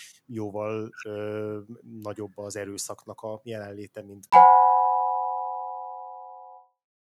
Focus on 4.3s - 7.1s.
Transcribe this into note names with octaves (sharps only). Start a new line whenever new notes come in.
C5 F#5 G#5 B5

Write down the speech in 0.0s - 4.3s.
jóval ö, nagyobb az erőszaknak a jelenléte, mint